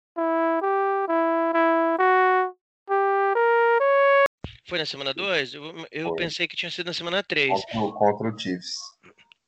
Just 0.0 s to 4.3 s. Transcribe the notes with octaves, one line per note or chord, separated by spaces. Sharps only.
E4
G4
E4
E4
F#4
G4
A#4
C#5